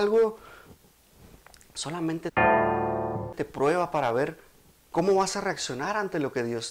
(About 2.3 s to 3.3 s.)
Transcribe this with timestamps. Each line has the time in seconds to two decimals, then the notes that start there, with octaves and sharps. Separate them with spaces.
2.37 D2 A2 G3 D#4 F4 G5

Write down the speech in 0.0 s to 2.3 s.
algo, solamente